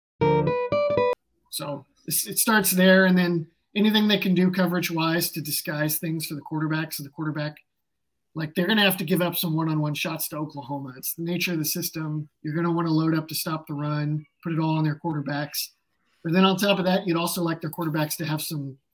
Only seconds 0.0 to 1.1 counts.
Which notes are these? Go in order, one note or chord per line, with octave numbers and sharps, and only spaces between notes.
D2 D3 F3 A#4
B4
D5
D5
B4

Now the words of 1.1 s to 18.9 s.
so it starts there, and then anything they can do coverage wise to disguise things for the quarterback. So the quarterback, like they're going to have to give up some one-on-one shots to Oklahoma. It's the nature of the system. You're going to want to load up to stop the run, put it all on their quarterbacks. But then on top of that, you'd also like their quarterbacks to have some